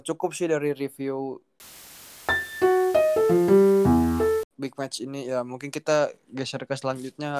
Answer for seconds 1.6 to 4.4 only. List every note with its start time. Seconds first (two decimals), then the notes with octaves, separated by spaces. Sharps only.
2.29 A6
2.62 F#4
2.94 D#5
3.16 A4
3.29 F3
3.48 G3
3.85 E2
4.20 A4